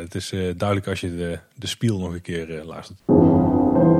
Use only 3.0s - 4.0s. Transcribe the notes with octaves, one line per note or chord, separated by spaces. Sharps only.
G1 F2 E3 G#4
E3 C5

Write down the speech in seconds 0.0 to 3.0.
Het is duidelijk als je de, de spiel nog een keer eh, luistert.